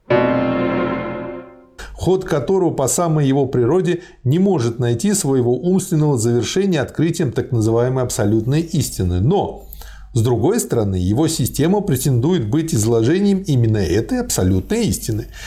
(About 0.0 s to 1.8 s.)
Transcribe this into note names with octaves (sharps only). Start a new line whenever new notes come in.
F1 B2 F#3 C4 F4 D5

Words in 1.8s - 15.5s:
ход которого по самой его природе не может найти своего умственного завершения открытием так называемой абсолютной истины. Но с другой стороны, его система претендует быть изложением именно этой абсолютной истины.